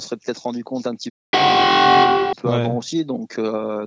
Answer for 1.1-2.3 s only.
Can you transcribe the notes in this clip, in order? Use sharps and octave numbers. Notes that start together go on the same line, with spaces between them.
G4 F#5